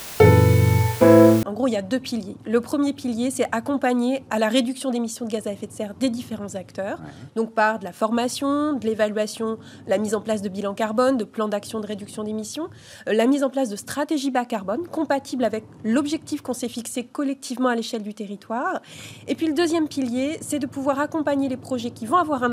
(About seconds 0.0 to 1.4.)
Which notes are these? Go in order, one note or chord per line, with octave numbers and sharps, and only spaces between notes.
F#2 A#2 E3 A4 B4
A2 E3 C5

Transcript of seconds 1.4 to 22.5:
en gros, il y a deux piliers. Le premier pilier, c'est accompagner à la réduction d'émissions de gaz à effet de serre des différents acteurs, donc par de la formation, de l'évaluation, la mise en place de bilan carbone, de plans d'action de réduction d'émissions, euh, la mise en place de stratégies bas carbone compatibles avec l'objectif qu'on s'est fixé collectivement à l'échelle du territoire. Et puis le deuxième pilier, c'est de pouvoir accompagner les projets qui vont avoir un